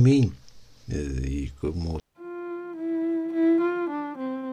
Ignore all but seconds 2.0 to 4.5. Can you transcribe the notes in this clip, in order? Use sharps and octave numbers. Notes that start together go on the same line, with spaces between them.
F4
E4
E4
F4
D4
C4